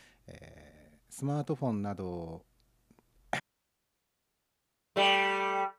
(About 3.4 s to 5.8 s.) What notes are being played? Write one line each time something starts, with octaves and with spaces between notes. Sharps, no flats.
G3 A3